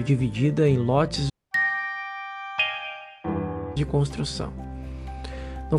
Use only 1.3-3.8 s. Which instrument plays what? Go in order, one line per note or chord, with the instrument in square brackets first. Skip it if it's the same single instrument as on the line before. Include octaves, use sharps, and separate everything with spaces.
[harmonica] G5 D6 [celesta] A#6
[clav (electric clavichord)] D#5 F5 G#5
[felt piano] E2 G2 E3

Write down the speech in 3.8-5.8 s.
de construção. Não